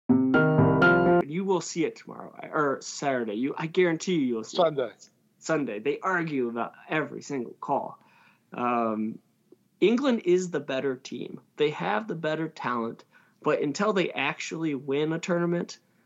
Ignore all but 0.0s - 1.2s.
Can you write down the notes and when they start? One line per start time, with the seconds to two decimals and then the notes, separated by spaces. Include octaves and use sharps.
0.09 C3
0.34 D#3 F6
0.58 C2
0.81 F3 F6
1.06 F3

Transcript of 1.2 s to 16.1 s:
and you will see it tomorrow or Saturday. You, I guarantee you, you'll see Sunday. It. Sunday. They argue about every single call. Um, England is the better team. They have the better talent, but until they actually win a tournament,